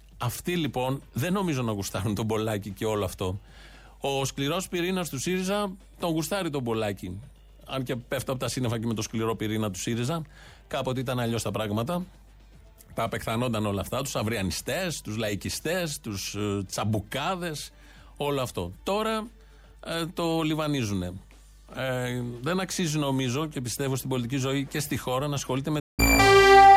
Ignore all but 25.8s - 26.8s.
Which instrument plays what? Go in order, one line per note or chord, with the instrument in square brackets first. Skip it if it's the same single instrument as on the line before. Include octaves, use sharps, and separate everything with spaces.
[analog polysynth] A1 D7
G4
[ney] G5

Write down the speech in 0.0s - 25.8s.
Αυτοί λοιπόν δεν νομίζω να γουστάρουν τον Πολάκη και όλο αυτό. Ο σκληρός πυρήνας του ΣΥΡΙΖΑ τον γουστάρει τον Πολάκη. Αν και πέφτω από τα σύννεφα και με το σκληρό πυρήνα του ΣΥΡΙΖΑ. Κάποτε ήταν αλλιώς τα πράγματα. Απεκθανόνταν όλα αυτά. Τους αυριανιστές, τους λαϊκιστές, τους ε, τσαμπουκάδες, όλο αυτό. Τώρα ε, το λιβανίζουν. Ε, δεν αξίζει νομίζω και πιστεύω στην πολιτική ζωή και στη χώρα να ασχολείται με